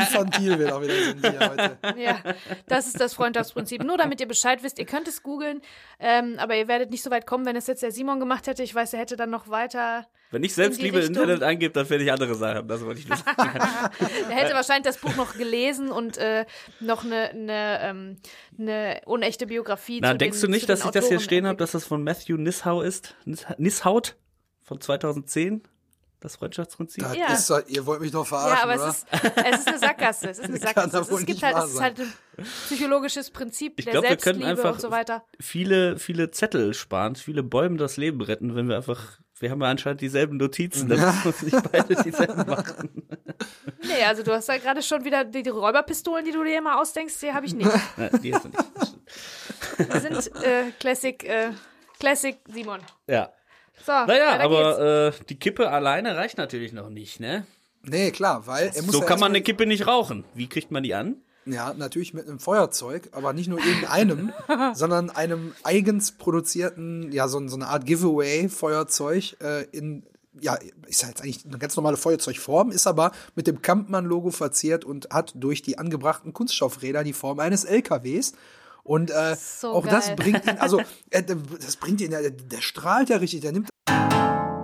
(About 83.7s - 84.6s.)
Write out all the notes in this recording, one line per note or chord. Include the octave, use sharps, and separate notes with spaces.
A2 D#3 G3 C4 C#4 D#4
F2 D3 G#3 A3 F4 A4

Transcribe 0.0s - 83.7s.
infantil wir auch wieder sind hier heute. Ja, das ist das Freundschaftsprinzip. Nur damit ihr Bescheid wisst, ihr könnt es googeln, ähm, aber ihr werdet nicht so weit kommen, wenn es jetzt der Simon gemacht hätte. Ich weiß, er hätte dann noch weiter. Wenn ich Selbstliebe im Richtung. Internet eingebe, dann finde ich andere Sachen. Das wollte ich nur sagen. Er hätte wahrscheinlich das Buch noch gelesen und äh, noch eine, eine, ähm, eine unechte Biografie. Na, zu denkst den, du nicht, dass ich das hier Autoren stehen habe, dass das von Matthew Nishau ist? Nis- Nishaut von 2010? Das Freundschaftsprinzip? Das Ja. ist doch, ihr wollt mich doch verarschen, Ja, aber oder? es ist, es ist eine Sackgasse. Es ist eine Sackgasse. wohl Es, gibt halt, es ist halt ein psychologisches Prinzip Ich der glaube, wir können Selbstliebe einfach und so weiter. viele, viele Zettel sparen, viele Bäume das Leben retten, wenn wir einfach, wir haben ja anscheinend dieselben Notizen, dann müssen wir uns nicht beide dieselben machen. Nee, also du hast ja gerade schon wieder die, die Räuberpistolen, die du dir immer ausdenkst, die habe ich nicht. Nein, die hast du nicht. Wir sind äh, Classic, äh, Classic Simon. Ja. So, Naja, aber äh, die Kippe alleine reicht natürlich noch nicht, ne? Nee, klar, weil er muss So ja kann man eine Kippe nicht rauchen. Wie kriegt man die an? Ja, natürlich mit einem Feuerzeug, aber nicht nur irgendeinem, sondern einem eigens produzierten, ja, so, so eine Art Giveaway-Feuerzeug äh, in, ja, ist ja jetzt eigentlich eine ganz normale Feuerzeugform, ist aber mit dem Kampmann-Logo verziert und hat durch die angebrachten Kunststoffräder die Form eines LKWs. Und äh, So auch das geil. bringt ihn, also äh, das bringt ihn, ja, der, der strahlt ja richtig, der nimmt